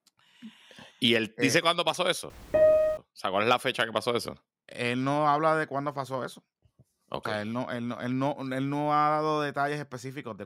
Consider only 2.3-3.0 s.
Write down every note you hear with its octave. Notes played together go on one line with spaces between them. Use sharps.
D#5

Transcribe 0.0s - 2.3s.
¿Y él dice eh cuándo pasó eso?